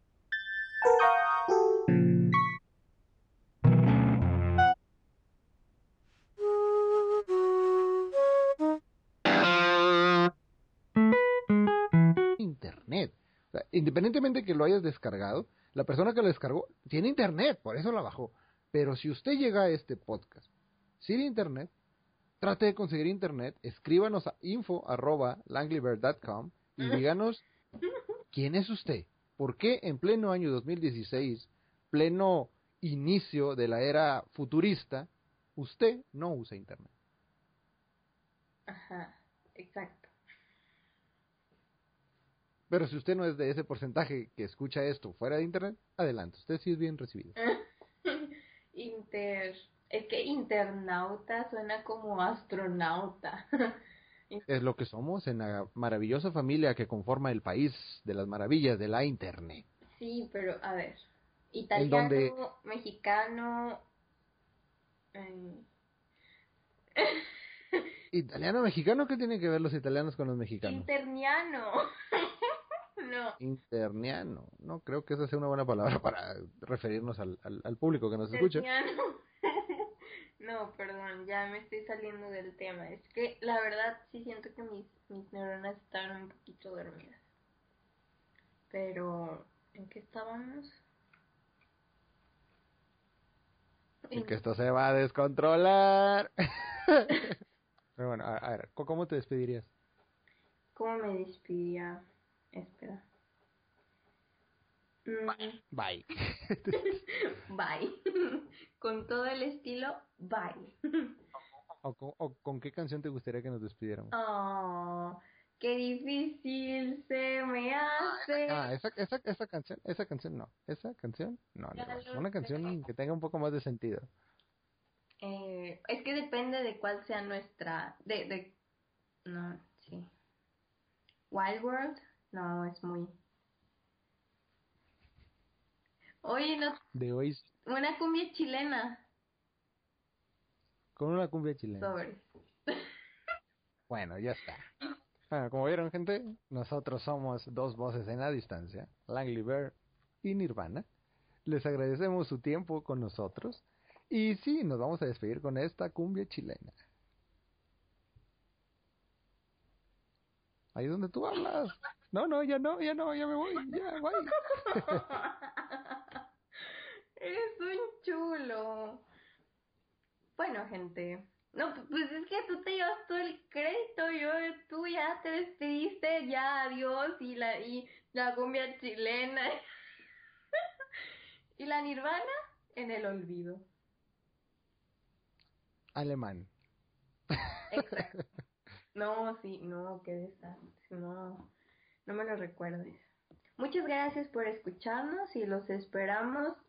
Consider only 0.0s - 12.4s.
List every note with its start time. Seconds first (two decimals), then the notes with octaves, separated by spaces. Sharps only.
0.32 G6 A6
0.82 A#4 B4 F#5 A5
0.99 F5 F#5 A#5 C#6 D#6 G6
1.48 F#4 G4 A4
1.88 A#2 C#3 F3
2.33 C#6 B6
3.65 B2 D#3 E3 F#3
3.86 D2 A3 C#4
4.22 F2
4.58 F#5
6.39 G#4
7.28 F#4
8.13 C#5
8.59 D#4
9.26 E2 G2
9.44 F3
10.96 A3
11.12 B4
11.50 G#3
11.67 G#4
11.93 E3
12.17 F#4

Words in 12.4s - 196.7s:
internet? Independientemente que lo hayas descargado, la persona que lo descargó tiene internet, por eso la bajó. Pero si usted llega a este podcast sin internet, trate de conseguir internet, escríbanos a info.langleyberg.com y díganos quién es usted. ¿Por qué en pleno año 2016, pleno inicio de la era futurista, usted no usa internet? Ajá, exacto. Pero si usted no es de ese porcentaje que escucha esto fuera de internet, adelante, usted sí es bien recibido. Inter. Es que internauta suena como astronauta. Es lo que somos en la maravillosa familia que conforma el país de las maravillas de la internet. Sí, pero a ver. Italiano, donde- mexicano. eh, ¿Italiano mexicano? ¿Qué tienen que ver los italianos con los mexicanos? interniano. No. Interniano. No creo que esa sea una buena palabra para referirnos al, al, al público que nos escucha. No, perdón, ya me estoy saliendo del tema. Es que la verdad sí siento que mis, mis neuronas están un poquito dormidas. Pero, ¿en qué estábamos? Y que esto se va a descontrolar. Pero bueno, a, a ver, ¿cómo- ¿cómo te despedirías? ¿Cómo me despedía? Espera. Mm, Bye. bye. Con todo el estilo, bye. ¿O, con- o con qué canción te gustaría que nos despidiéramos? Oh, qué difícil se me hace. Ah, esa, esa, esa canción, esa canción no. Esa canción, no. Una canción que tenga un poco más de sentido. Eh, es que depende de cuál sea nuestra. De, de. No, sí. Wild World, no, es muy. Oye, no, De hoy, una cumbia chilena. con una cumbia chilena. Sobre. Bueno, ya está. Bueno, como vieron, gente, nosotros somos dos voces en la distancia, Langley Bear y Nirvana. Les agradecemos su tiempo con nosotros. Y sí, nos vamos a despedir con esta cumbia chilena. Ahí donde tú hablas. No, no, ya no, ya no, ya me voy, ya, bye. Eres un chulo. Bueno, gente. No, pues es que tú te llevas todo el crédito. Yo, tú ya te despediste, ya adiós. Y la, y la cumbia chilena. y la nirvana en el olvido. Alemán. Exacto. No, sí, no, qué desastre. No, no me lo recuerdes. Muchas gracias por escucharnos y los esperamos